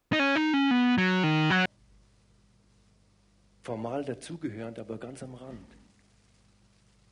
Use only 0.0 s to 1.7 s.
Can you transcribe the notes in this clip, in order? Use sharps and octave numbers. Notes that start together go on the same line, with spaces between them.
D#4
C#4
D#4
C#4
B3
F#3
D#3
F#3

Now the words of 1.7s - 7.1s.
Formal dazugehörend, aber ganz am Rand.